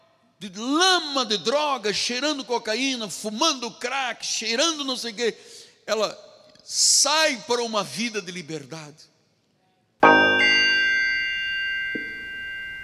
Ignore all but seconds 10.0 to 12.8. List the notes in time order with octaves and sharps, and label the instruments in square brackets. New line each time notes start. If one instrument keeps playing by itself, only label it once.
[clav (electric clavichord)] G#1 D#3 G#5 [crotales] G6 D7 F7
[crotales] B6 C7 F7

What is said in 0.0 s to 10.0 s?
de lama de droga, cheirando cocaína, fumando crack, cheirando não sei o quê. Ela sai para uma vida de liberdade.